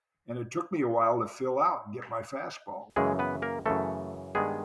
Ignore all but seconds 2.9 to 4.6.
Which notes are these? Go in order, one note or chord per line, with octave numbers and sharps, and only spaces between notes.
F#2 C#3 E3 G#3 G#4
B3 B4
A#3 A#4
F#2 C#3 E3 A3 A4
G2 D#3 G#3 B3 G#4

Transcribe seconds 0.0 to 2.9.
And it took me a while to fill out and get my fastball.